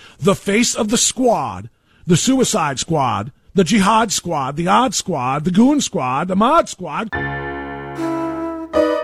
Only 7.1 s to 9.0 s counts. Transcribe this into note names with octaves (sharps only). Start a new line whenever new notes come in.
C#2 A6
E4
D#4 B4 D5 D#5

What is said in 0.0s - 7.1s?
the face of the squad, the Suicide Squad, the Jihad Squad, the Odd Squad, the Goon Squad, the Mod Squad.